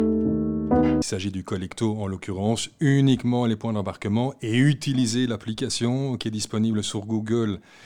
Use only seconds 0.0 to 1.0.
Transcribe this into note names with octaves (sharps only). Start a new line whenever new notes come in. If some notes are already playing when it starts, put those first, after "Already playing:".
Already playing: D#2 D#3 A3
D#2 D#3
D#2 D#3 B3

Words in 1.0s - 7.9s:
il s'agit du collecto, en l'occurrence, uniquement les points d'embarquement et utiliser l'application qui est disponible sur Google